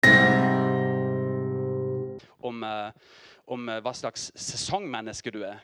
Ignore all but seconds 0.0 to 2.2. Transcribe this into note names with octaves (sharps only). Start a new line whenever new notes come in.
G#2 C3 G3 A#6